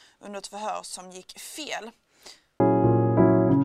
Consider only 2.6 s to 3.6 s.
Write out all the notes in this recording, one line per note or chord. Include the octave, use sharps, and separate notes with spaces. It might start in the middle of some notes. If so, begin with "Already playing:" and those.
Already playing: A#2 F#3 C#4 E4 G#4
A#2
F#3 C#4 E4
C#3